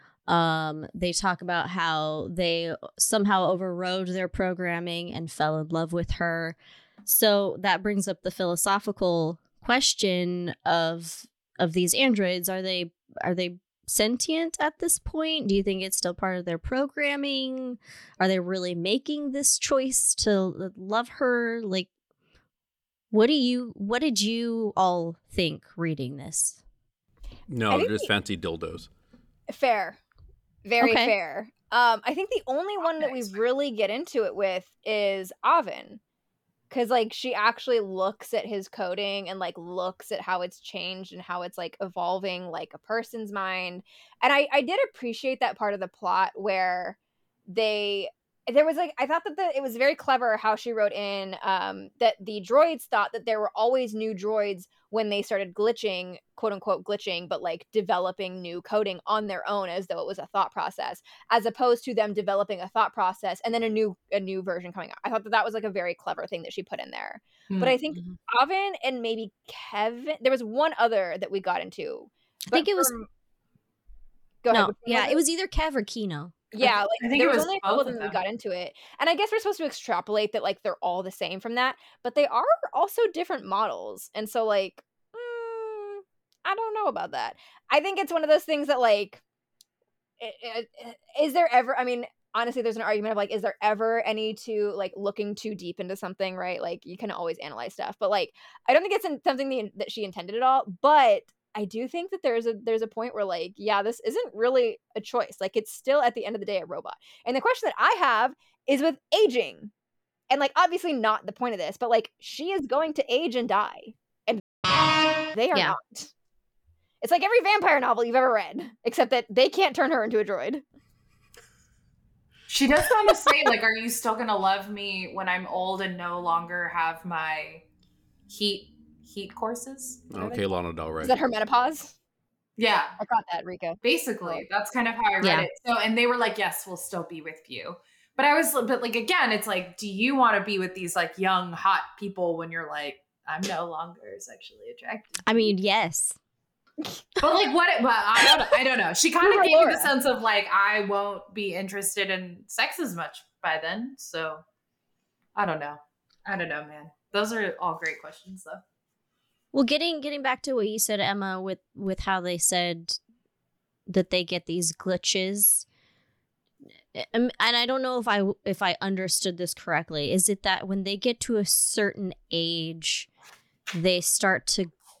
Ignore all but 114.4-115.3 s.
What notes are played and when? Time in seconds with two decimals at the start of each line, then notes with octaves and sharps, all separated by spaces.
114.64 F#3
114.70 C#3
114.76 D#4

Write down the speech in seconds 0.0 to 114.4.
Um, they talk about how they somehow overrode their programming and fell in love with her. So that brings up the philosophical question of of these androids. Are they are they sentient at this point? Do you think it's still part of their programming? Are they really making this choice to love her? Like, what do you, what did you all think reading this? No, they're just fancy dildos. Fair. Very Okay. fair. Um, I think the only one that we really get into it with is Avin. Cause like she actually looks at his coding and like looks at how it's changed and how it's like evolving like a person's mind. And I, I did appreciate that part of the plot where they there was like I thought that the, it was very clever how she wrote in um, that the droids thought that there were always new droids when they started glitching, quote unquote glitching, but like developing new coding on their own as though it was a thought process, as opposed to them developing a thought process and then a new a new version coming out. I thought that that was like a very clever thing that she put in there. But I think Mhm. Oven and maybe Kevin. There was one other that we got into. I think it was, Go no, one yeah, was it was either Kev or Kino. Yeah, like I think there it was, was only a couple of them that got into it, and I guess we're supposed to extrapolate that like they're all the same from that, but they are also different models, and so like, mm, I don't know about that. I think it's one of those things that like, i- i- i- is there ever? I mean, honestly, there's an argument of like, is there ever any to like looking too deep into something, right? Like you can always analyze stuff, but like, I don't think it's in, something that she intended at all, but. I do think that there's a there's a point where like yeah this isn't really a choice like it's still at the end of the day a robot and the question that I have is with aging and like obviously not the point of this but like she is going to age and die and